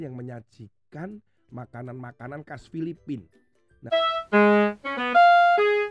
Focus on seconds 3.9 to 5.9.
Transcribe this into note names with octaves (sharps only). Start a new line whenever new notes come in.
E5
G#3
C#4
B3
F5
G#4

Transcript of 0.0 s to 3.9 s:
yang menyajikan makanan-makanan khas Filipina Nah,